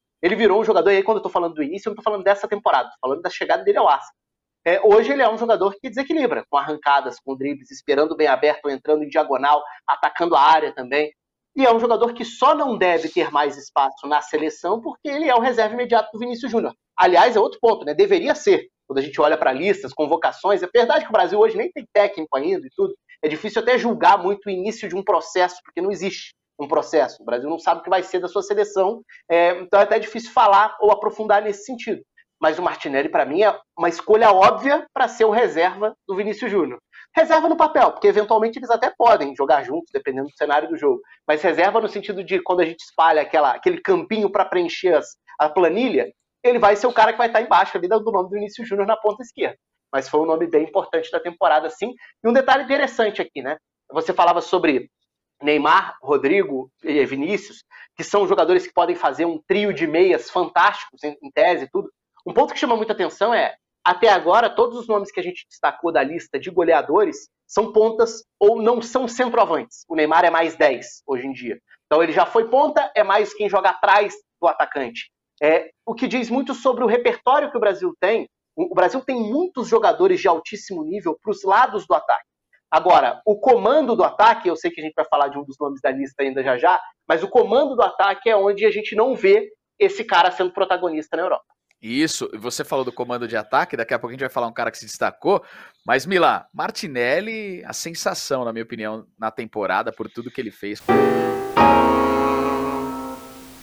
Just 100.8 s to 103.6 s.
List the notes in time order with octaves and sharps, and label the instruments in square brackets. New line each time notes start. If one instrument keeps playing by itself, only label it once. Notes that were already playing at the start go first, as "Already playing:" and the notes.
[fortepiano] A#2 C#3 [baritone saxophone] E3 [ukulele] G4
[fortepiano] D#2 A#5 D#6 [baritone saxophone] C#3 [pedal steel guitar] C4 A#4 [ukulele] E4 G#5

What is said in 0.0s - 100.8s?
ele virou um jogador, e aí quando eu estou falando do início, eu não estou falando dessa temporada, estou falando da chegada dele ao Arsenal. É, hoje ele é um jogador que desequilibra, com arrancadas, com dribles, esperando bem aberto, entrando em diagonal, atacando a área também. E é um jogador que só não deve ter mais espaço na seleção porque ele é o reserva imediato do Vinícius Júnior. Aliás, é outro ponto, né? Deveria ser. Quando a gente olha para listas, convocações, é verdade que o Brasil hoje nem tem técnico ainda e tudo. É difícil até julgar muito o início de um processo, porque não existe um processo. O Brasil não sabe o que vai ser da sua seleção, é, então é até difícil falar ou aprofundar nesse sentido. Mas o Martinelli, para mim, é uma escolha óbvia para ser o reserva do Vinícius Júnior. Reserva no papel, porque eventualmente eles até podem jogar juntos, dependendo do cenário do jogo. Mas reserva no sentido de quando a gente espalha aquela, aquele campinho para preencher as, a planilha, ele vai ser o cara que vai estar embaixo ali do nome do Vinícius Júnior na ponta esquerda. mas foi um nome bem importante da temporada, sim. E um detalhe interessante aqui, né? Você falava sobre Neymar, Rodrigo e Vinícius, que são jogadores que podem fazer um trio de meias fantásticos, em tese e tudo. Um ponto que chama muita atenção é, até agora, todos os nomes que a gente destacou da lista de goleadores são pontas ou não são centroavantes. O Neymar é mais 10 hoje em dia. Então ele já foi ponta, é mais quem joga atrás do atacante. É, o que diz muito sobre o repertório que o Brasil tem. O Brasil tem muitos jogadores de altíssimo nível para os lados do ataque. Agora, o comando do ataque, eu sei que a gente vai falar de um dos nomes da lista ainda já já, mas o comando do ataque é onde a gente não vê esse cara sendo protagonista na Europa. Isso, você falou do comando de ataque, daqui a pouco a gente vai falar um cara que se destacou, mas Milá, Martinelli, a sensação, na minha opinião, na temporada, por tudo que ele fez